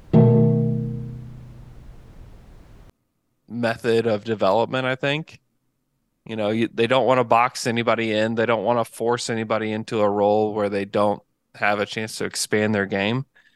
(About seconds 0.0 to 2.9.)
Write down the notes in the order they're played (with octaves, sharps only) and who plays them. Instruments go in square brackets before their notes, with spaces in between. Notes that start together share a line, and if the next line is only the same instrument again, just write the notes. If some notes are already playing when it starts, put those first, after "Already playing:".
[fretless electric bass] B2 D#3 A3